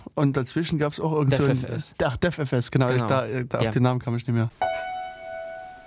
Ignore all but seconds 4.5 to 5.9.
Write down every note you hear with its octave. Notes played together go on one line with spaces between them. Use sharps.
E5 F#5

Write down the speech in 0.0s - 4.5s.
und dazwischen gab es auch irgend so ein, ach, DevFS, genau, genau. Ich, da, da ja. auf den Namen kam ich nicht mehr.